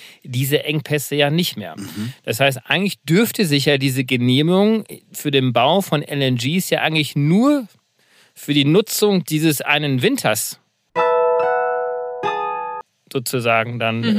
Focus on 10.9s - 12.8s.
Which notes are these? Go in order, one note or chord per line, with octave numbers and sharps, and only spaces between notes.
B4 E5 A5 E6
F#5 E6
G#4 A5 D#6